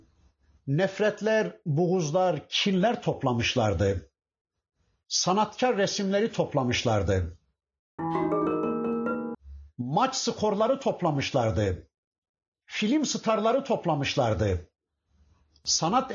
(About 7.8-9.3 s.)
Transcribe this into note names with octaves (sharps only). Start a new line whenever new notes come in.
E3 E4
F#4
D#4
G#4
D#4
A#4
A#3 A#4
A#3 A#4
D#4 B4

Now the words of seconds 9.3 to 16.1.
Maç skorları toplamışlardı. Film starları toplamışlardı. Sanat